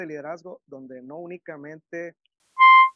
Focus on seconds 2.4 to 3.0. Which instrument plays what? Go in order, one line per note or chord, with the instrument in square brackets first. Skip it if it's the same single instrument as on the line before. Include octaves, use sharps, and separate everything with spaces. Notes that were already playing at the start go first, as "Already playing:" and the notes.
[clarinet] C6